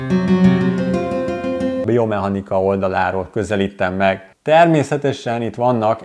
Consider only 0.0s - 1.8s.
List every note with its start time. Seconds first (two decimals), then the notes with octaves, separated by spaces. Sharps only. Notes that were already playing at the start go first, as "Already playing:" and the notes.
Already playing: C3
0.10 F#3
0.28 F#3
0.44 C3
0.61 C3
0.78 C4
0.94 F4
1.11 C4
1.28 F4
1.44 C4
1.60 C4